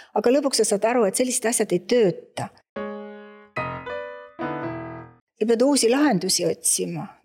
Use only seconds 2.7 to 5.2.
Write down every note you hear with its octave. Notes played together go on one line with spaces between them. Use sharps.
G#3 C#5
F1 D#5 D#6 B6 D#7
B4 D5
D3 B3 D#4 E4
E1 E4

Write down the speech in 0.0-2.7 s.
aga lõpuks sa saad aru, et sellised asjad ei tööta.